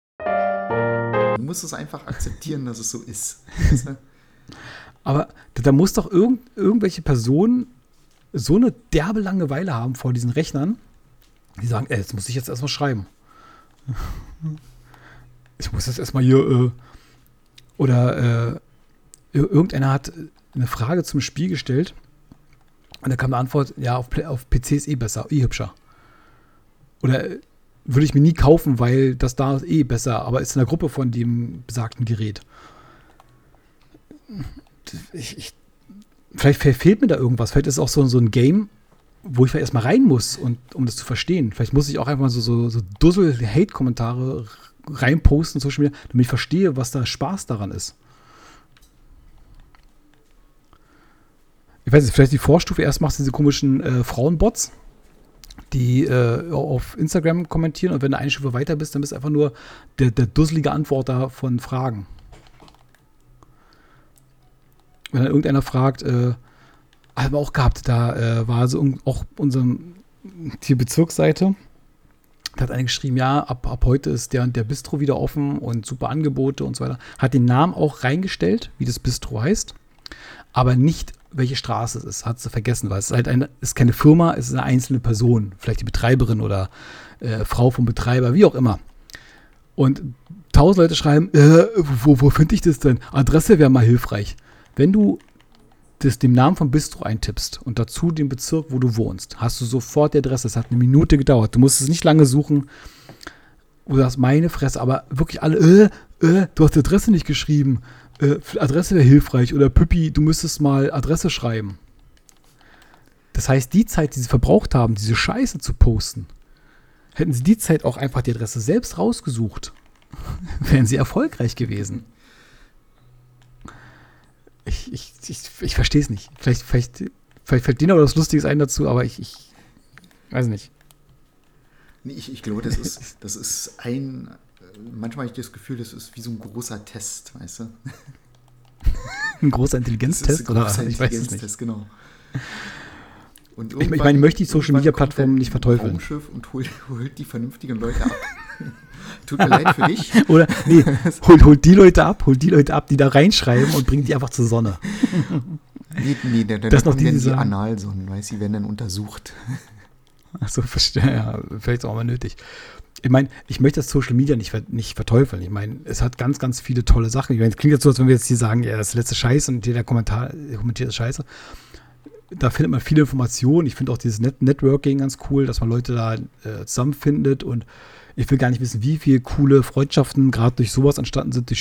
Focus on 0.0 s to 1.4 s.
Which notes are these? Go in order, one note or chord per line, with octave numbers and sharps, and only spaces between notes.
D#5
G3 D5 F5
A#2 A#4 D5
G3 G#4 C5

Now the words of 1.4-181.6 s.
Du musst es einfach akzeptieren, dass es so ist. Aber da, muss doch irgend, irgendwelche Personen so eine derbe Langeweile haben vor diesen Rechnern, die sagen, ey, jetzt muss ich jetzt erstmal schreiben. Ich muss jetzt erstmal hier, äh, oder äh, ir- irgendeiner hat eine Frage zum Spiel gestellt und da kam eine Antwort, ja, auf, auf PC ist eh besser, eh hübscher. Oder äh, würde ich mir nie kaufen, weil das da ist eh besser, aber ist in der Gruppe von dem besagten Gerät. Ich, ich, vielleicht fe- fehlt mir da irgendwas. Vielleicht ist es auch so, so ein Game, wo ich erstmal rein muss, und, um das zu verstehen. Vielleicht muss ich auch einfach mal so, so, so Dussel-Hate-Kommentare reinposten in Social Media, damit ich verstehe, was da Spaß daran ist. Ich weiß nicht, vielleicht die Vorstufe, erst machst du diese komischen äh, Frauenbots, die äh, auf Instagram kommentieren und wenn du eine Stufe weiter bist, dann bist du einfach nur der, der dusselige Antworter von Fragen. Wenn dann irgendeiner fragt, äh, haben wir auch gehabt, da äh, war so auch unsere die Bezirksseite, da hat einer geschrieben, ja, ab, ab heute ist der und der Bistro wieder offen und super Angebote und so weiter. Hat den Namen auch reingestellt, wie das Bistro heißt, aber nicht, welche Straße es ist. Hat sie vergessen, weil es ist halt eine, ist keine Firma, es ist eine einzelne Person, vielleicht die Betreiberin oder äh, Frau vom Betreiber, wie auch immer. Und tausend Leute schreiben, äh, wo, wo finde ich das denn? Adresse wäre mal hilfreich. Wenn du das, den Namen vom Bistro eintippst und dazu den Bezirk, wo du wohnst, hast du sofort die Adresse. Es hat eine Minute gedauert. Du musst es nicht lange suchen. Du sagst, meine Fresse, aber wirklich alle, äh, äh, du hast die Adresse nicht geschrieben. Äh, Adresse wäre hilfreich. Oder Püppi, du müsstest mal Adresse schreiben. Das heißt, die Zeit, die sie verbraucht haben, diese Scheiße zu posten, hätten sie die Zeit auch einfach die Adresse selbst rausgesucht, wären sie erfolgreich gewesen. Ich, ich, ich, ich verstehe es nicht. Vielleicht, vielleicht, vielleicht fällt dir noch was Lustiges ein dazu, aber ich, ich weiß nicht. Nee, ich, ich glaube, das ist, das ist ein. Manchmal habe ich das Gefühl, das ist wie so ein großer Test, weißt du? Ein großer ist Intelligenztest ein oder großer ich weiß es nicht. Intelligenztest, genau. Und Ich meine, ich meine, ich möchte die Social Media Plattformen dann nicht verteufeln. Raumschiff und holt, holt die vernünftigen Leute ab. Tut mir leid für dich. Oder, nee, holt, holt die Leute ab, holt die Leute ab, die da reinschreiben und bringt die einfach zur Sonne. Nee, nee, da, da, Das da noch kommen die, dann Analsonnen, weißt du, die werden dann untersucht. Achso, verstehe, ja, vielleicht auch mal nötig. Ich meine, ich möchte das Social Media nicht, nicht verteufeln. Ich meine, es hat ganz, ganz viele tolle Sachen. Ich meine, es klingt jetzt so, als wenn wir jetzt hier sagen, ja, das ist letzte Scheiß und jeder Kommentar kommentiert ist Scheiße. Da findet man viele Informationen. Ich finde auch dieses Net Networking ganz cool, dass man Leute da äh, zusammenfindet und ich will gar nicht wissen, wie viele coole Freundschaften gerade durch sowas entstanden sind, durch